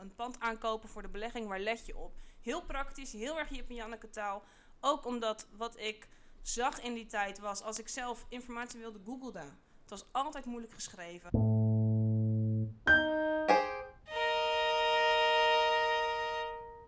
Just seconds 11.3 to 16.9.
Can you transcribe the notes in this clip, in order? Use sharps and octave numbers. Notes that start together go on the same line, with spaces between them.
A2
D#4 G6
G4 G#4 C5
A#4 D#5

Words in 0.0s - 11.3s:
Een pand aankopen voor de belegging, waar let je op? Heel praktisch, heel erg Jip en Janneke taal. Ook omdat wat ik zag in die tijd was, als ik zelf informatie wilde googelde. Het was altijd moeilijk geschreven.